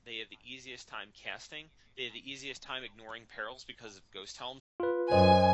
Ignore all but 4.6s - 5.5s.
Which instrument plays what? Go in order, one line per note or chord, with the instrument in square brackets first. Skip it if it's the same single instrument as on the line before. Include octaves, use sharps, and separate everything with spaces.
[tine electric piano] F4 B4
[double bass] F#2 [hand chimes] C5 D#5 [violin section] G#5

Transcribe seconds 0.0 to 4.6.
They have the easiest time casting. They have the easiest time ignoring perils because of Ghost Helm.